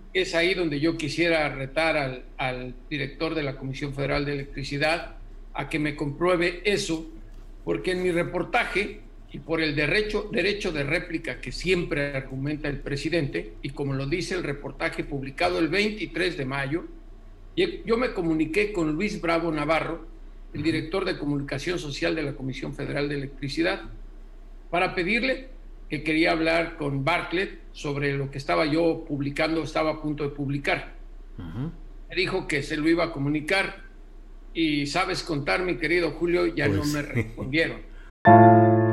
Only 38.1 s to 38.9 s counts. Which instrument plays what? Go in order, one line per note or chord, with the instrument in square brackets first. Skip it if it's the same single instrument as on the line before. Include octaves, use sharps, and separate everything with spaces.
[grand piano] A2 F4 A5 A6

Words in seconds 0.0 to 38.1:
Es ahí donde yo quisiera retar al, al director de la Comisión Federal de Electricidad a que me compruebe eso, porque en mi reportaje y por el derecho, derecho de réplica que siempre argumenta el presidente, y como lo dice el reportaje publicado el 23 de mayo, yo me comuniqué con Luis Bravo Navarro, el director de comunicación social de la Comisión Federal de Electricidad, para pedirle que quería hablar con Bartlett sobre lo que estaba yo publicando, estaba a punto de publicar. Uh -huh. Me dijo que se lo iba a comunicar y sabes contar, mi querido Julio, ya pues, no me respondieron.